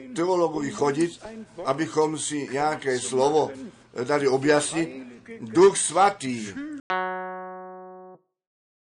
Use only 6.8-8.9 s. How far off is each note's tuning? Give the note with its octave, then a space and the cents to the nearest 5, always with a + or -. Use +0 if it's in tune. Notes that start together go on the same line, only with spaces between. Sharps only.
F#3 -5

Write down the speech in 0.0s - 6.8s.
teologovi chodit, abychom si nějaké slovo dali objasnit. Duch svatý